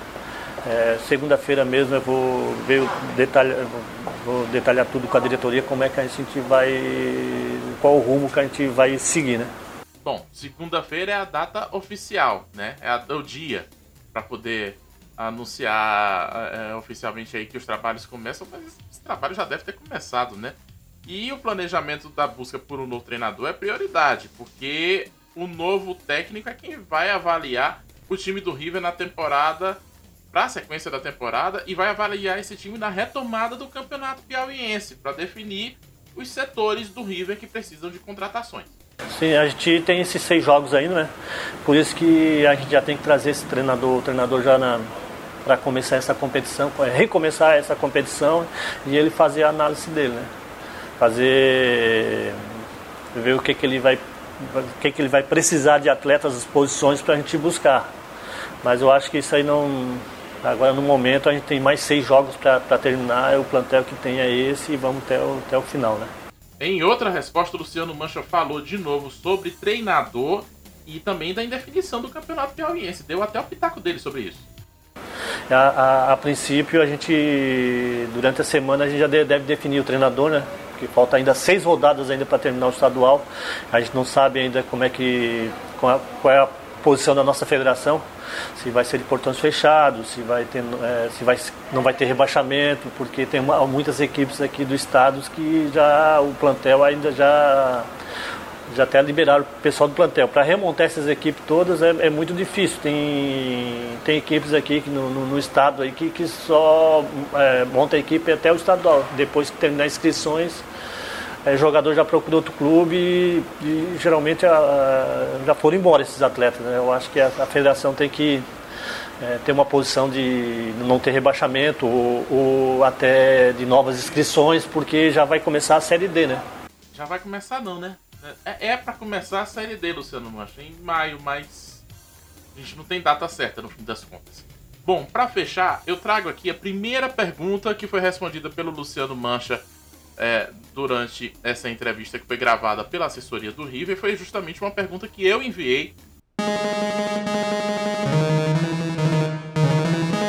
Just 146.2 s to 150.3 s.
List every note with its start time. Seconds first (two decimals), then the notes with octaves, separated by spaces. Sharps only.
146.39 G#3
147.26 G#3
148.06 C#3
148.12 D#3
148.55 E3
148.98 D#3
149.06 E3
149.12 D#3
149.56 D#3
149.63 C#3
149.70 D#3
149.85 E3
150.13 G#3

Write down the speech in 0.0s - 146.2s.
É Segunda-feira mesmo eu vou ver detalhar, vou detalhar tudo com a diretoria como é que a gente vai. qual o rumo que a gente vai seguir, né? Bom, segunda-feira é a data oficial, né? É, a, é o dia para poder anunciar é, oficialmente aí que os trabalhos começam, mas esse trabalho já deve ter começado, né? E o planejamento da busca por um novo treinador é prioridade, porque o novo técnico é quem vai avaliar o time do River na temporada, para a sequência da temporada, e vai avaliar esse time na retomada do campeonato piauiense, para definir os setores do River que precisam de contratações. Sim, a gente tem esses seis jogos ainda, né? Por isso que a gente já tem que trazer esse treinador, o treinador já para começar essa competição, recomeçar essa competição e ele fazer a análise dele, né? fazer ver o que, que ele vai o que, que ele vai precisar de atletas, as posições para a gente buscar. Mas eu acho que isso aí não. Agora no momento a gente tem mais seis jogos para terminar, o plantel que tem é esse e vamos até o, até o final, né? Em outra resposta, o Luciano Mancha falou de novo sobre treinador e também da indefinição do campeonato piauiense. Deu até o pitaco dele sobre isso. A, a, a princípio, a gente, durante a semana, a gente já deve definir o treinador, né? porque falta ainda seis rodadas ainda para terminar o estadual. A gente não sabe ainda como é que qual é a posição da nossa federação, se vai ser de portões fechados, se vai ter, é, se vai, não vai ter rebaixamento, porque tem uma, muitas equipes aqui do estado que já o plantel ainda já já até liberaram o pessoal do plantel. Para remontar essas equipes todas é, é, muito difícil. Tem, tem equipes aqui no, no, no estado aí que, que só é, monta a equipe até o estadual. Depois que terminar inscrições, é, jogador já procura outro clube e, e geralmente a, já foram embora esses atletas. Né? Eu acho que a, a federação tem que é, ter uma posição de não ter rebaixamento ou, ou, até de novas inscrições, porque já vai começar a Série D, né? Já vai começar não, né? É, é para começar a Série D, Luciano Mancha, em maio, mas a gente não tem data certa no fim das contas. Bom, para fechar, eu trago aqui a primeira pergunta que foi respondida pelo Luciano Mancha é, durante essa entrevista que foi gravada pela assessoria do River foi justamente uma pergunta que eu enviei